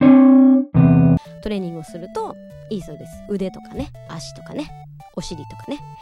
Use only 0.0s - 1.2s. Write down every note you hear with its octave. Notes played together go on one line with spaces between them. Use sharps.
C4 D4 C#5
E2 C3 B3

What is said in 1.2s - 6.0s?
トレーニングをするといいそうです。腕とかね、足とかね、お尻とかね。